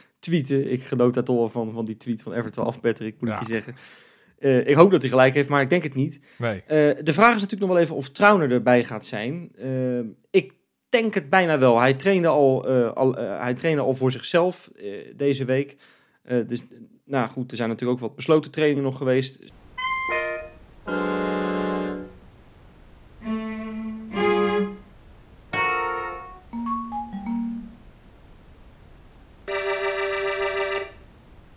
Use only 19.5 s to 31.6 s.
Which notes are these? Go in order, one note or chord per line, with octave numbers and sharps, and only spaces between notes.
C6
F4 A#4 D#5
D3 F#3 G#3 D4 B4 C5 F6
A3
G3 F4 G#4
F3 F#4 A4 A#4
A#3
C#6
G#5
G3
A#3
G4 D5 E5 A#5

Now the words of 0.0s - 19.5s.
tweeten. Ik genoot daar toch wel van, van die tweet van FR12 Patrick, moet Ja. ik je zeggen. Eh, ik hoop dat hij gelijk heeft, maar ik denk het niet. Nee. Eh, de vraag is natuurlijk nog wel even of Trauner erbij gaat zijn. Eh, ik denk het bijna wel. Hij trainde al, al, hij trainde al voor zichzelf deze week. Dus, nou goed, er zijn natuurlijk ook wat besloten trainingen nog geweest.